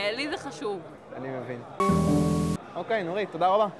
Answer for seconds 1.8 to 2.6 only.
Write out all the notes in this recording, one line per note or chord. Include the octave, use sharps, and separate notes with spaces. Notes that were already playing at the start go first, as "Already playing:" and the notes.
Already playing: G3 C#6
E1
D3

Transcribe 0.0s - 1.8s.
לי זה חשוב. אני מבין.